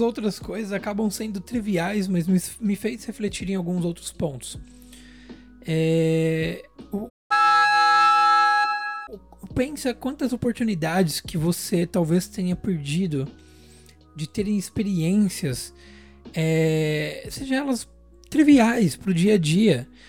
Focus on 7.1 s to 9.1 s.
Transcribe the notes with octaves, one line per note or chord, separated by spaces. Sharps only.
G#5 E6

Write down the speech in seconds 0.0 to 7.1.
outras coisas acabam sendo triviais, mas me, me fez refletir em alguns outros pontos. É,